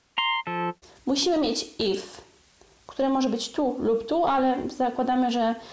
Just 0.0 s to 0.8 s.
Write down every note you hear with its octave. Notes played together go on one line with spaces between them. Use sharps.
A#5 C6
F3 A4